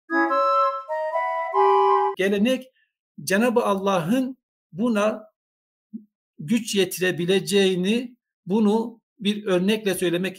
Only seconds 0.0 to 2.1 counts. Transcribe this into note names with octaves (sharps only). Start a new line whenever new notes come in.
C#4 E4 D#6 G#6
C#5 C6 E6
D#5 A#5
E5 F#5 B5
G4 G#5 B5 C6